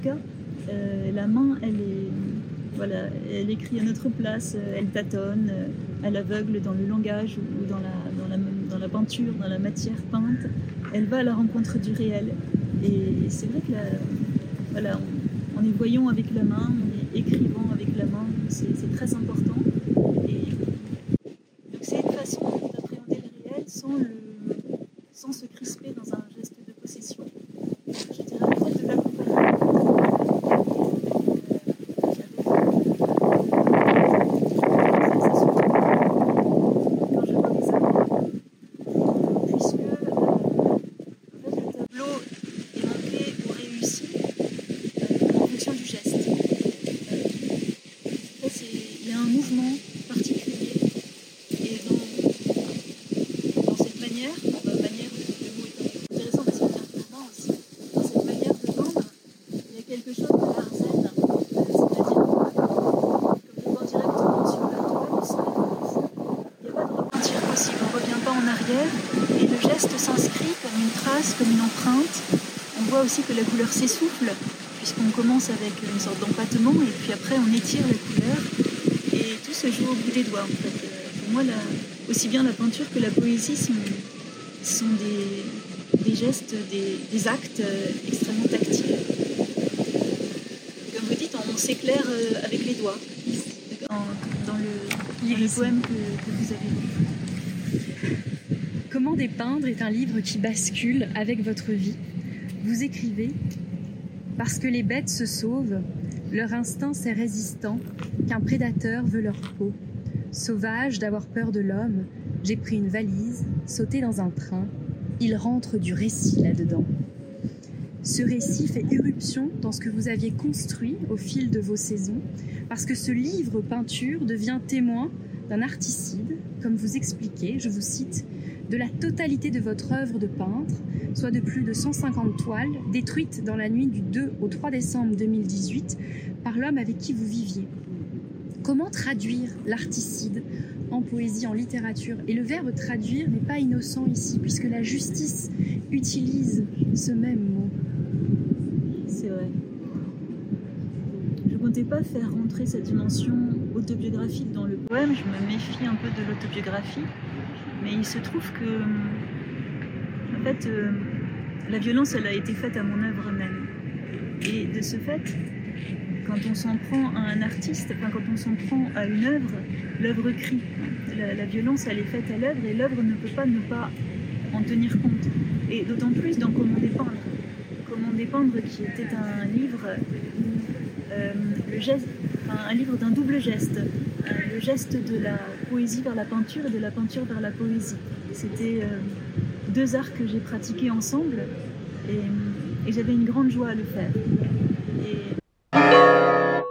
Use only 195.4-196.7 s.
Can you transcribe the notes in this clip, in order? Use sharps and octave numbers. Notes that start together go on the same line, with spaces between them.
F2 C#3 D4
B4 C#6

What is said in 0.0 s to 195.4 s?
cas, euh, la main, elle est, voilà, elle écrit à notre place, elle tâtonne, elle aveugle dans le langage ou dans la, dans la, dans la peinture, dans la matière peinte, elle va à la rencontre du réel. Et c'est vrai que la, voilà, est voyant avec la main, on est écrivant avec la main, c'est très important. Et c'est une façon d'appréhender le réel sans, le, la couleur s'essouffle, puisqu'on commence avec une sorte d'empattement, et puis après on étire la couleur, et tout se joue au bout des doigts en fait. Pour moi, aussi bien la peinture que la poésie sont, sont des, gestes, des, actes euh, extrêmement tactiles. Comme vous dites, on, s'éclaire euh, avec les doigts, dans, le, poème que, que vous avez lu. Comment dépeindre est un livre qui bascule avec votre vie? Écrivez Parce que les bêtes se sauvent, leur instinct c'est résistant, qu'un prédateur veut leur peau. Sauvage d'avoir peur de l'homme, j'ai pris une valise, sauté dans un train. Il rentre du récit là-dedans. Ce récit fait éruption dans ce que vous aviez construit au fil de vos saisons, parce que ce livre peinture devient témoin d'un articide, comme vous expliquez, je vous cite, de la totalité de votre œuvre de peintre, soit de plus de 150 toiles, détruites dans la nuit du 2 au 3 décembre 2018 par l'homme avec qui vous viviez. Comment traduire l'articide en poésie, en littérature? Et le verbe traduire n'est pas innocent ici, puisque la justice utilise ce même mot. C'est vrai. Je ne comptais pas faire rentrer cette dimension autobiographique dans le poème, je me méfie un peu de l'autobiographie, mais il se trouve que, en fait, euh, la violence, elle a été faite à mon œuvre même. Et de ce fait, quand on s'en prend à un artiste, enfin quand on s'en prend à une œuvre, l'œuvre crie. La, violence, elle est faite à l'œuvre et l'œuvre ne peut pas ne pas en tenir compte. Et d'autant plus dans Comment dépendre. Comment dépendre, qui était un livre euh, un livre d'un double geste, le geste de la poésie vers la peinture et de la peinture vers la poésie. C'était euh, deux arts que j'ai pratiqués ensemble et, j'avais une grande joie à le faire.